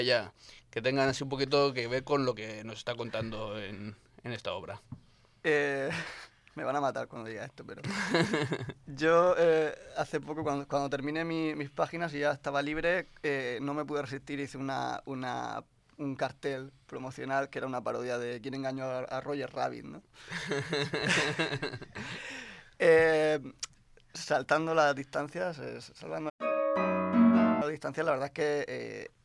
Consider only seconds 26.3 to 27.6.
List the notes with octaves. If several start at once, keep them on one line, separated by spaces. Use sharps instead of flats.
D#4 C#5 D#5
F#2 B5 D#6
A2 A#3 C#4 E4 C#6
D#4 F#4 E5 F5 A5 C6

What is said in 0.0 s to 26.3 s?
allá, que tengan así un poquito que ver con lo que nos está contando en, en esta obra. Eh, me van a matar cuando diga esto, pero... Yo eh, hace poco, cuando, cuando terminé mi- mis páginas y ya estaba libre, eh, no me pude resistir, hice una, una, un cartel promocional que era una parodia de quién engañó a, a Roger Rabbit, ¿no? Eh, saltando las distancias, salvando